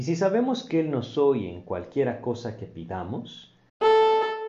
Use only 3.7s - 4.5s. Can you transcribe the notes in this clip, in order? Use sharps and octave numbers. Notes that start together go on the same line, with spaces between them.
A4